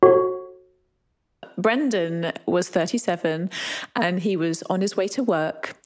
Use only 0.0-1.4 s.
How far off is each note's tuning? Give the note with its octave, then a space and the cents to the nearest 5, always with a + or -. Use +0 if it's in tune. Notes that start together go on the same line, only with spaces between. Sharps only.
F#4 +0 A4 +0 C#5 -45